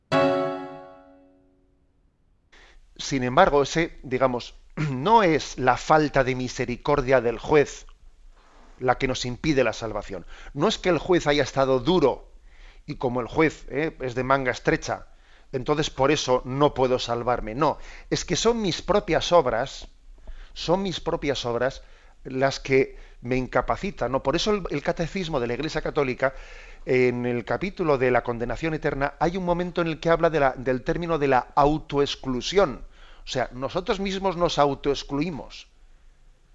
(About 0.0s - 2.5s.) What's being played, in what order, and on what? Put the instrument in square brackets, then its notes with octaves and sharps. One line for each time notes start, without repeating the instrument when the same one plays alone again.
[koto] C#4 F#4 E5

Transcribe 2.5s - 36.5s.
Sin embargo, ese, digamos, no es la falta de misericordia del juez la que nos impide la salvación. No es que el juez haya estado duro y como el juez ¿eh? es de manga estrecha, entonces por eso no puedo salvarme. No, es que son mis propias obras, son mis propias obras las que me incapacitan. ¿no? Por eso el, catecismo de la Iglesia Católica, en el capítulo de la condenación eterna, hay un momento en el que habla del término de la autoexclusión. O sea, nosotros mismos nos autoexcluimos.